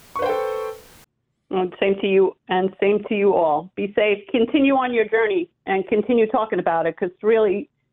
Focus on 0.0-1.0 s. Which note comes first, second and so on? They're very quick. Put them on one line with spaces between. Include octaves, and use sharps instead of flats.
C#6 B4 C5 G5 A4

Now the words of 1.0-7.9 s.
Well, same to you, and same to you all. Be safe. Continue on your journey, and continue talking about it, because really,